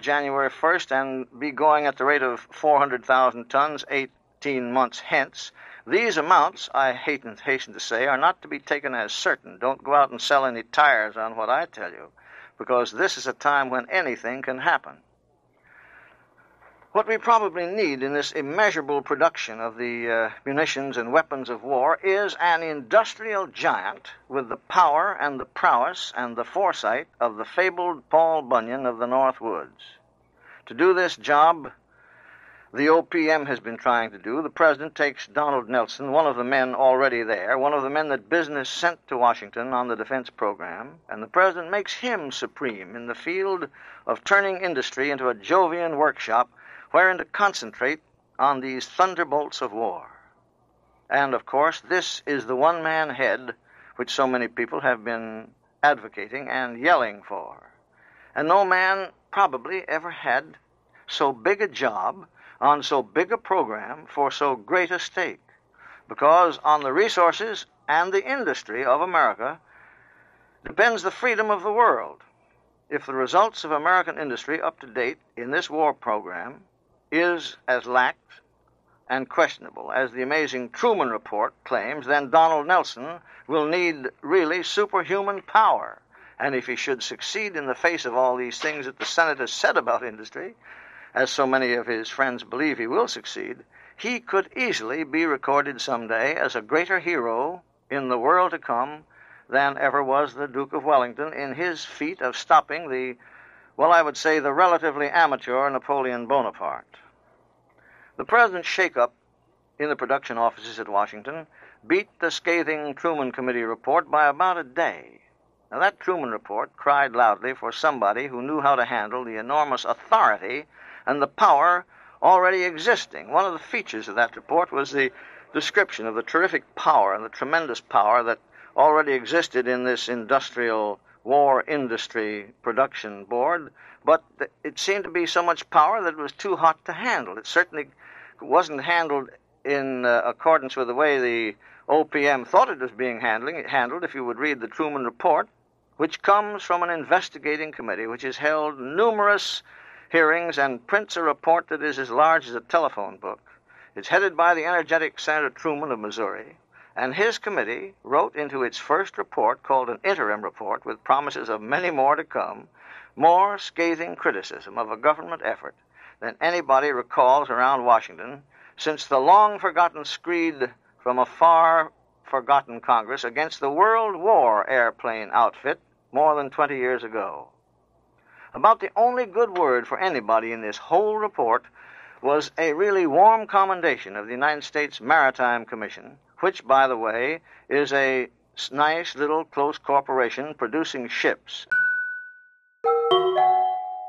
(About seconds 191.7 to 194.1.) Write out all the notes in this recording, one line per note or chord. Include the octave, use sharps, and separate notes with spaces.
F#6
A#4 G5 E6
F#4 F5 C#6 G7
D#5 F#5 G#5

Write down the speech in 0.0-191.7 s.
January 1st and be going at the rate of 400,000 tons 18 months hence these amounts, I hasten, hasten to say, are not to be taken as certain. Don't go out and sell any tires on what I tell you, because this is a time when anything can happen. What we probably need in this immeasurable production of the uh, munitions and weapons of war is an industrial giant with the power and the prowess and the foresight of the fabled Paul Bunyan of the North Woods. To do this job, the OPM has been trying to do. The president takes Donald Nelson, one of the men already there, one of the men that business sent to Washington on the defense program, and the president makes him supreme in the field of turning industry into a Jovian workshop wherein to concentrate on these thunderbolts of war. And of course, this is the one man head which so many people have been advocating and yelling for. And no man probably ever had so big a job on so big a program for so great a stake, because on the resources and the industry of America depends the freedom of the world. If the results of American industry up to date in this war program is as lax and questionable as the amazing Truman Report claims, then Donald Nelson will need really superhuman power. And if he should succeed in the face of all these things that the Senate has said about industry, as so many of his friends believe he will succeed, he could easily be recorded someday as a greater hero in the world to come than ever was the Duke of Wellington in his feat of stopping the, well, I would say, the relatively amateur Napoleon Bonaparte. The President's shakeup in the production offices at Washington beat the scathing Truman Committee report by about a day. Now, that Truman report cried loudly for somebody who knew how to handle the enormous authority and the power already existing. One of the features of that report was the description of the terrific power and the tremendous power that already existed in this industrial war industry production board, but it seemed to be so much power that it was too hot to handle. It certainly wasn't handled in uh, accordance with the way the OPM thought it was being handling, handled, if you would read the Truman Report, which comes from an investigating committee which has held numerous hearings and prints a report that is as large as a telephone book. It's headed by the energetic Senator Truman of Missouri, and his committee wrote into its first report, called an interim report, with promises of many more to come, more scathing criticism of a government effort than anybody recalls around Washington since the long forgotten screed from a far forgotten Congress against the World War airplane outfit more than 20 years ago. About the only good word for anybody in this whole report was a really warm commendation of the United States Maritime Commission, which, by the way, is a nice little close corporation producing ships